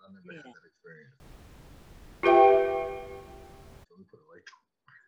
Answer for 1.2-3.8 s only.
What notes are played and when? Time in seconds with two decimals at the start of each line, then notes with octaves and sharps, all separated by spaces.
2.23 F4 G4 B4 E5 G5